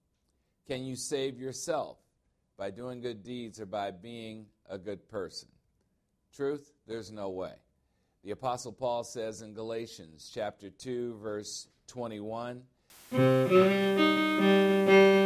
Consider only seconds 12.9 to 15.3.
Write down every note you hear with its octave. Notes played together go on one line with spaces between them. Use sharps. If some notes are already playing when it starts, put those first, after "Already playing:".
C3
G3
D#4
G3
G3